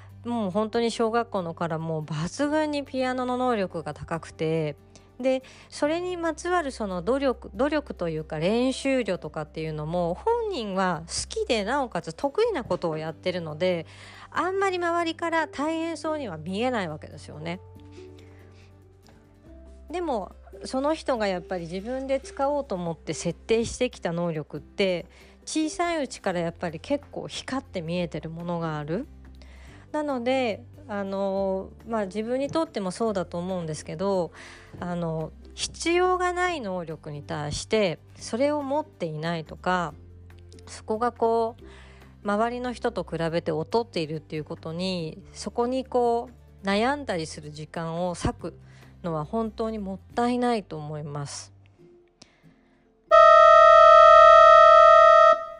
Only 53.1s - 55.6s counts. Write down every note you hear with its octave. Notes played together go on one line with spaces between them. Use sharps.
D#5 E5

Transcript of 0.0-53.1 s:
もう本当に小学校のからもう抜群にピアノの能力が高くてでそれにまつわるその努力努力というか練習量とかっていうのも本人は好きでなおかつ得意なことをやってるのであんまり周りから大変そうには見えないわけですよね。でもその人がやっぱり自分で使おうと思って設定してきた能力って小さいうちからやっぱり結構光って見えてるものがある。なのであのまあ自分にとってもそうだと思うんですけどあの必要がない能力に対してそれを持っていないとかそこがこう周りの人と比べて劣っているっていうことにそこにこう悩んだりする時間を割くのは本当にもったいないと思います。